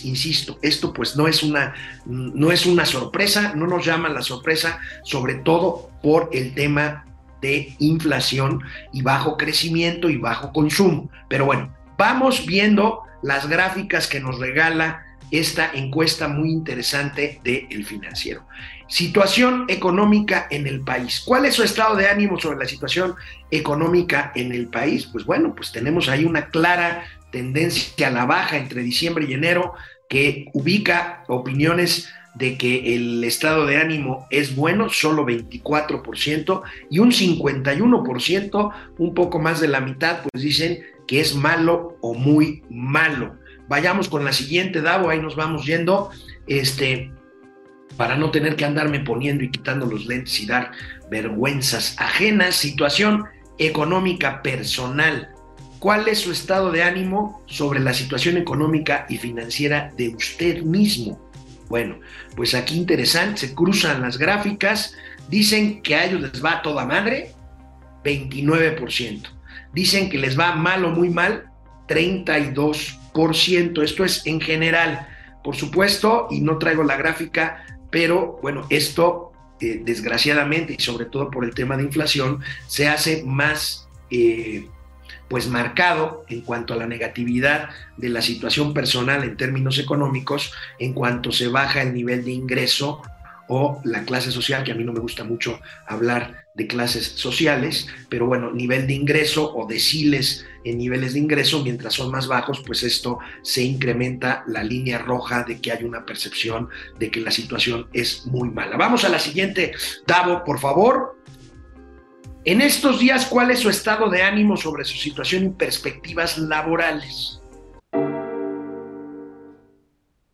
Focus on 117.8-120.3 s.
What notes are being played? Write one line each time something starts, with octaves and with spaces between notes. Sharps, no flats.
G1 D3 A#3 G4 E5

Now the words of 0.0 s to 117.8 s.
Insisto, esto pues no es una, no es una sorpresa, no nos llama la sorpresa, sobre todo por el tema de inflación y bajo crecimiento y bajo consumo. Pero bueno, vamos viendo las gráficas que nos regala esta encuesta muy interesante de El Financiero. Situación económica en el país. ¿Cuál es su estado de ánimo sobre la situación económica en el país? Pues bueno, pues tenemos ahí una clara tendencia a la baja entre diciembre y enero que ubica opiniones de que el estado de ánimo es bueno, solo 24%, y un 51%, un poco más de la mitad, pues dicen que es malo o muy malo. Vayamos con la siguiente, Davo, ahí nos vamos yendo, este, para no tener que andarme poniendo y quitando los lentes y dar vergüenzas ajenas. Situación económica personal. ¿Cuál es su estado de ánimo sobre la situación económica y financiera de usted mismo? Bueno, pues aquí interesante, se cruzan las gráficas, dicen que a ellos les va toda madre, 29%. Dicen que les va mal o muy mal, 32%. Esto es en general, por supuesto, y no traigo la gráfica, pero bueno, esto eh, desgraciadamente y sobre todo por el tema de inflación se hace más... Eh, pues marcado en cuanto a la negatividad de la situación personal en términos económicos, en cuanto se baja el nivel de ingreso o la clase social, que a mí no me gusta mucho hablar de clases sociales, pero bueno, nivel de ingreso o deciles en niveles de ingreso, mientras son más bajos, pues esto se incrementa la línea roja de que hay una percepción de que la situación es muy mala. Vamos a la siguiente, Davo, por favor. En estos días, ¿cuál es su estado de ánimo sobre su situación y perspectivas laborales?